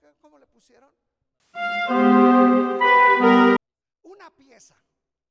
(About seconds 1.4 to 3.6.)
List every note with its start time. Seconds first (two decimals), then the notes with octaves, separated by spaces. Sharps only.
1.58 F5
1.90 G#3 B3 G4 C5
2.81 G4 B4 B5
3.19 G3 B3 A#4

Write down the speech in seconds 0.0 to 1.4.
¿cómo le pusieron?